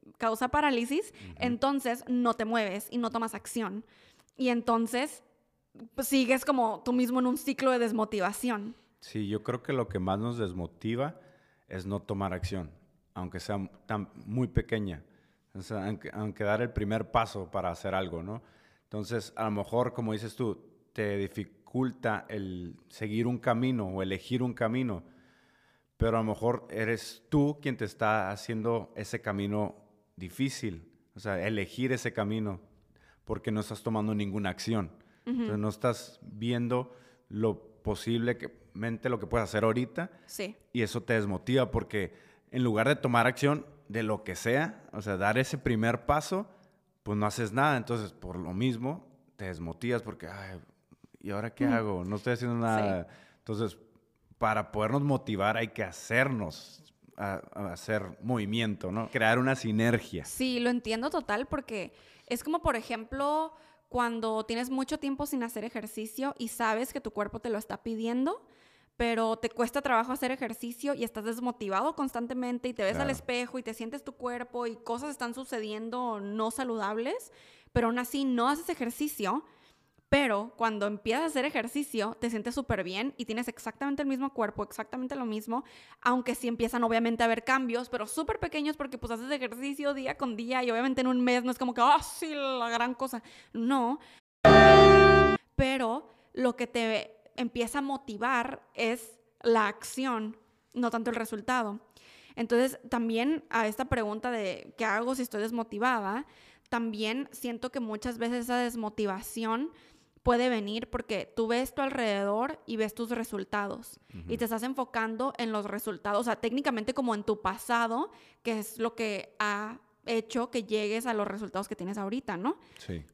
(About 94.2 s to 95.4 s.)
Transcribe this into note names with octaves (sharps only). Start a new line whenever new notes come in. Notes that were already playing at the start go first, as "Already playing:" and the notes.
D2 G4 E5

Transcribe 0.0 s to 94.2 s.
causa parálisis. Entonces no te mueves y no tomas acción. Y entonces pues, sigues como tú mismo en un ciclo de desmotivación. Sí, yo creo que lo que más nos desmotiva es no tomar acción, aunque sea tan, muy pequeña. O sea, aunque, aunque dar el primer paso para hacer algo, ¿no? Entonces, a lo mejor, como dices tú, te dificulta el seguir un camino o elegir un camino, pero a lo mejor eres tú quien te está haciendo ese camino difícil, o sea, elegir ese camino, porque no estás tomando ninguna acción. Entonces, no estás viendo lo posible que, mente lo que puedes hacer ahorita Sí. y eso te desmotiva porque en lugar de tomar acción de lo que sea, o sea, dar ese primer paso, pues no haces nada. Entonces, por lo mismo, te desmotivas porque, ay, ¿y ahora qué hago? No estoy haciendo nada. Entonces, para podernos motivar hay que hacernos, a, a hacer movimiento, ¿no? Crear una sinergia. Sí, lo entiendo total porque es como, por ejemplo, cuando tienes mucho tiempo sin hacer ejercicio y sabes que tu cuerpo te lo está pidiendo, pero te cuesta trabajo hacer ejercicio y estás desmotivado constantemente y te ves al espejo y te sientes tu cuerpo y cosas están sucediendo no saludables, pero aún así no haces ejercicio. Pero cuando empiezas a hacer ejercicio, te sientes súper bien y tienes exactamente el mismo cuerpo, exactamente lo mismo, aunque sí empiezan obviamente a haber cambios, pero súper pequeños porque pues haces ejercicio día con día y obviamente en un mes no es como que, ah, sí, la gran cosa. No,